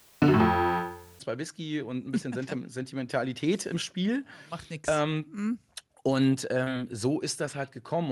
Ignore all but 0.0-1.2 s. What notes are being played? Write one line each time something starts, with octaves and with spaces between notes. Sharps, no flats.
D3
F#2
A2
F2